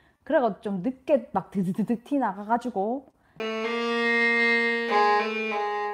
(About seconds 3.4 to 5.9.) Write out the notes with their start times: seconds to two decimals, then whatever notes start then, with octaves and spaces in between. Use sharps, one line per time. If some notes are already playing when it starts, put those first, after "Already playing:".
Already playing: A3
3.64 A#3
4.88 G#3
5.19 A3
5.51 G#3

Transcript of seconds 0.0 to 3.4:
그래가지고 좀 늦게 막 드드드득 티 나가가지고